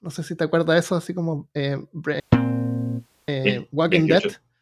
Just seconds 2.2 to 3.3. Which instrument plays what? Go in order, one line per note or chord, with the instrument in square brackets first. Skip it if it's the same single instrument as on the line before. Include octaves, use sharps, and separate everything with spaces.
[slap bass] A#2 C4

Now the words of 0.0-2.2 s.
No sé si te acuerdas de eso, así como eh,